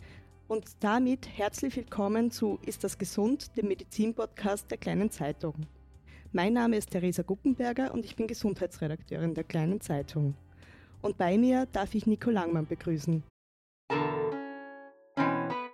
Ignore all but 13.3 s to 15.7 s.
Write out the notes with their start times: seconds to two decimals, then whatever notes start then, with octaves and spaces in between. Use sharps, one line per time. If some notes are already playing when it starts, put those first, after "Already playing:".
13.90 E2 B2 D3 A4 A#4 A5
14.32 C#4
15.17 B2 E3 C4 C#4
15.50 B3 B4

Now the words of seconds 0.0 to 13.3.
Und damit herzlich willkommen zu Ist das gesund, dem Medizinpodcast der kleinen Zeitung. Mein Name ist Theresa Guckenberger und ich bin Gesundheitsredakteurin der kleinen Zeitung. Und bei mir darf ich Nico Langmann begrüßen.